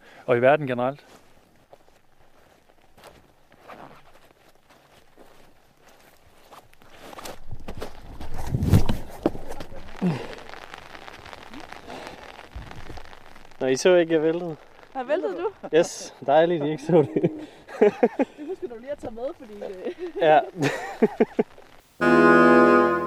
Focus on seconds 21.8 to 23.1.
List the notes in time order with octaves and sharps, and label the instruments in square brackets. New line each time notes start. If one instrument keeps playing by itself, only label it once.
[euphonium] E2 [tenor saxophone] G#3 [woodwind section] F4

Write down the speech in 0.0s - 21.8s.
og i verden generelt. Nå, I så ikke, jeg væltede. Har væltet du? Yes, dejligt, I ikke så det. Det husker du lige at tage med, fordi øh, ja.